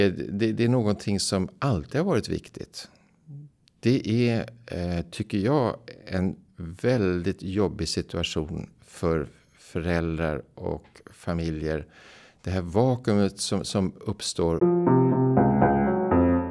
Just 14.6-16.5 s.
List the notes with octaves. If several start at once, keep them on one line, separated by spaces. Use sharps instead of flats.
F3
C3
C3
C#2
C#2
F#3
F2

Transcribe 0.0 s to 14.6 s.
jag, det, det, är någonting som alltid har varit viktigt. Det är, eh, tycker jag, en väldigt jobbig situation för föräldrar och familjer. Det här vakuumet som, som uppstår